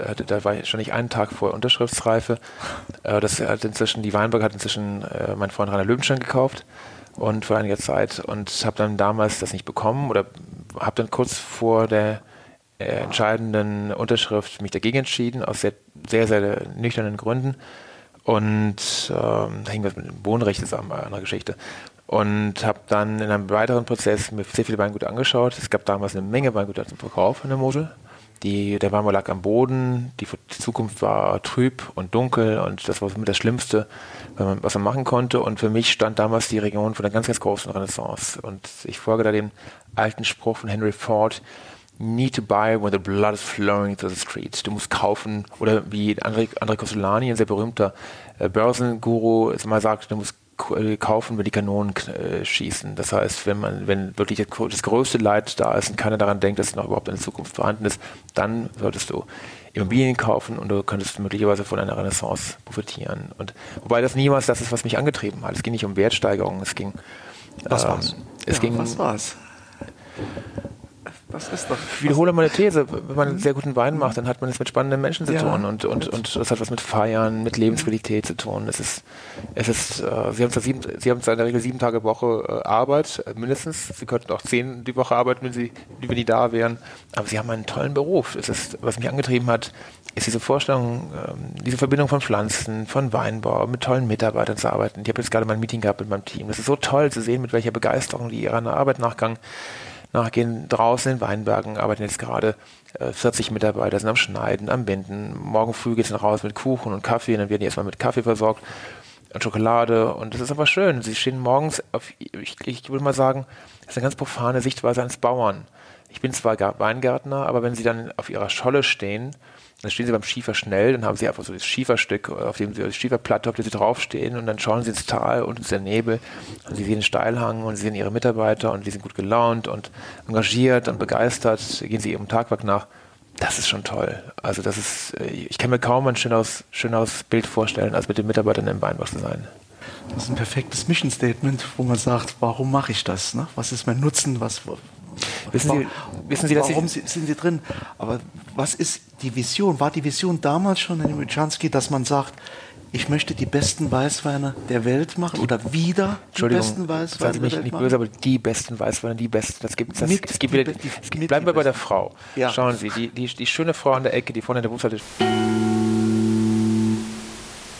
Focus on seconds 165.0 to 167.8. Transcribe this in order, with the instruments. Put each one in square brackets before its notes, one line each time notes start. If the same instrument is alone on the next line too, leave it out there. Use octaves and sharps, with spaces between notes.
[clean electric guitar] A2 F4 F#4 F#5